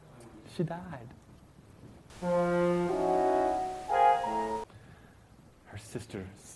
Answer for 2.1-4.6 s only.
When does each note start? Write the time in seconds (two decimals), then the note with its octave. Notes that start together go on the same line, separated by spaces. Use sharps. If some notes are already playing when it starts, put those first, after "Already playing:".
2.23 F3
2.90 C#4 D#4 E4 F#4
3.90 G#4 A#4 C5 F5 G5 G#5
4.24 A2 A#5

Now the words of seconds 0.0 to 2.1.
She died.